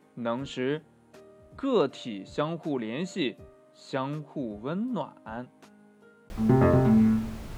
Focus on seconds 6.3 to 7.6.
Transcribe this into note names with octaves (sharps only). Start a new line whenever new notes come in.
A2
C3
F2
C3
A2